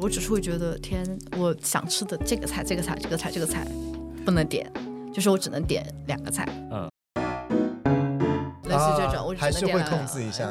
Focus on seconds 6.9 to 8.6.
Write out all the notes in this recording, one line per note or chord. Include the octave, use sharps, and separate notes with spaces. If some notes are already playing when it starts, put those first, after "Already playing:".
B1
A2 F#3 B3 D#4
G1 C#3
F2 D3 F3 A3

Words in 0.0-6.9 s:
我只是会觉得，天，我想吃的这个菜、这个菜、这个菜、这个菜不能点，就是我只能点两个菜，嗯。